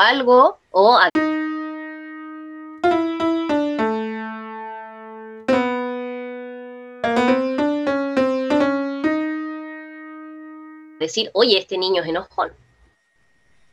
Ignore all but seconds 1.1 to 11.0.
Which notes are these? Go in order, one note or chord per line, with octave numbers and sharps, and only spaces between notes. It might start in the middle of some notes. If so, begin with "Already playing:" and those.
D#4
F4
E4
E4
D4
A3
C4
B3
A#3
B3
C4
D4
C#4
C4
D4
C#4
D#4